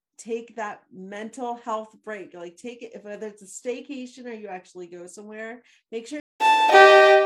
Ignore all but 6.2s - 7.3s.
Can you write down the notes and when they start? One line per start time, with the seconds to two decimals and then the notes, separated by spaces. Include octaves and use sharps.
6.41 A5
6.72 G4 D#5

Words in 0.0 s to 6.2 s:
take that mental health break. Like take it if whether it's a staycation or you actually go somewhere make sure